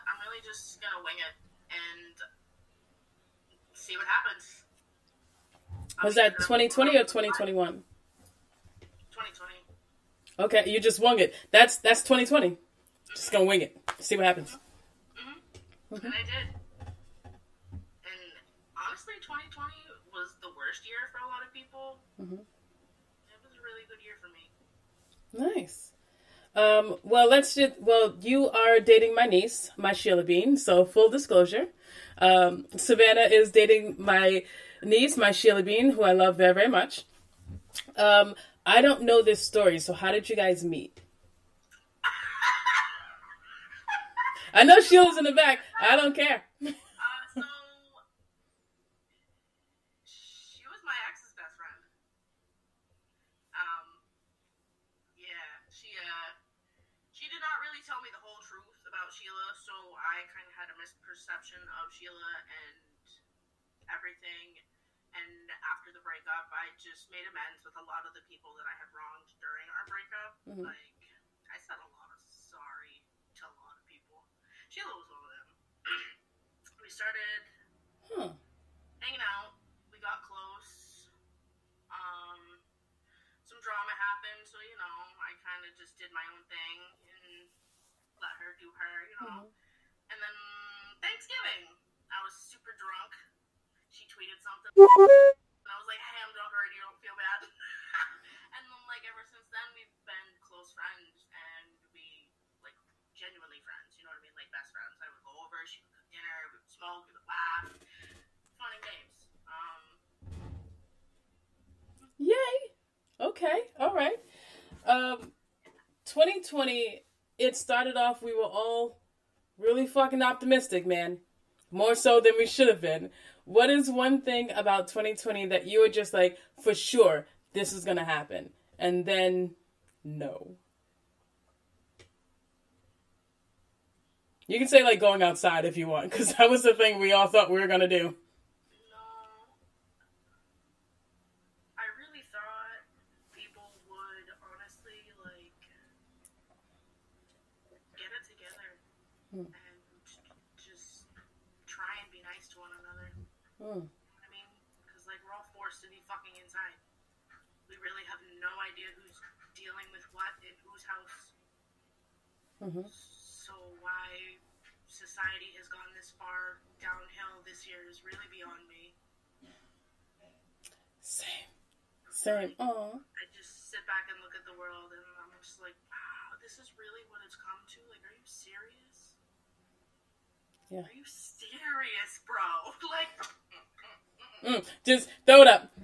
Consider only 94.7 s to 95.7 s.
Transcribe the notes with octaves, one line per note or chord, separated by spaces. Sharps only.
G4
B5
G4
C#5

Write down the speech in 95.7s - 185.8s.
I was like, "Hey, I'm drunk already. Don't feel bad." and then, like, ever since then, we've been close friends, and we like genuinely friends. You know what I mean? Like best friends. I would go over. She would cook dinner. We would smoke. We would laugh. Fun and games. Um, Yay. Okay. All right. Um, 2020, it started off, we were all really fucking optimistic, man. More so than we should have been. What is one thing about 2020 that you were just like, for sure, this is going to happen? And then, no. You can say, like, going outside if you want, because that was the thing we all thought we were going to do. No. I really thought people would honestly like get it together Hmm. and just try and be nice to one another. Hmm. I mean, because like we're all forced to be fucking inside. We really have no idea who's dealing with what in whose house. Mhm. So why society has gone this far downhill this year is really beyond me. Same. Same. Oh. I just sit back and look at the world and I'm just like, wow, this is really what it's come to? Like, are you serious? Yeah. Are you serious, bro? Like, Mm, just throw it up.